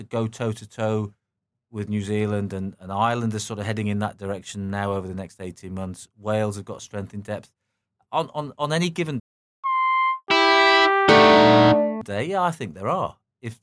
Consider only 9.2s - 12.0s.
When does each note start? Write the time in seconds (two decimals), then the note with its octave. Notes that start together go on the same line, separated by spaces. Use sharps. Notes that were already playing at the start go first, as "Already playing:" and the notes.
9.65 C6
10.31 E4 G4
11.09 A3 D4 D#4 F#5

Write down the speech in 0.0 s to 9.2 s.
go toe to toe with New Zealand and, and Ireland is sort of heading in that direction now over the next 18 months? Wales have got strength in depth. On, on, on any given